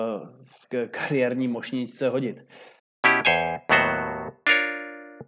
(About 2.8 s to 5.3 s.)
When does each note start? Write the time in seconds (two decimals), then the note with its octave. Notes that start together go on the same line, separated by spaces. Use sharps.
3.04 B2 C#4 E4 G4
3.25 E2 C5 C#5 G#5
3.69 D#2 A2 F#3 B3 F#4 C5
4.47 D4 F4 A#4 C#5